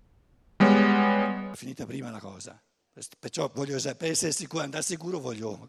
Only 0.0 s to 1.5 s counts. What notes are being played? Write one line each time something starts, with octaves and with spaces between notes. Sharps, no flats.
G3 G#3 B3 C#5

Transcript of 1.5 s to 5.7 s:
finita prima la cosa. Perciò voglio per essere sicuro, andare sicuro voglio,